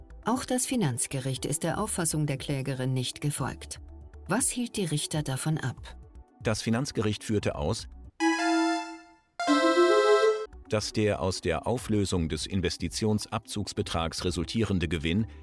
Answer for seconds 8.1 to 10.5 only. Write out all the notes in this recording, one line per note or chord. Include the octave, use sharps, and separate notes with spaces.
E4 G#5 B5
G#5
E4 F5 A5
F5
D4 C5 E5
E4
F4
G#4
G#4
A4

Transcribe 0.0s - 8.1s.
Auch das Finanzgericht ist der Auffassung der Klägerin nicht gefolgt. Was hielt die Richter davon ab? Das Finanzgericht führte aus,